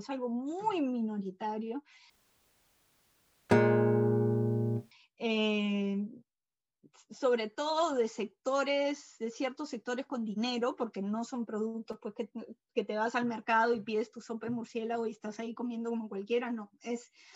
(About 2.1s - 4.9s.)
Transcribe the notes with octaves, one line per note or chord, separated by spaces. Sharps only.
A#2 G#3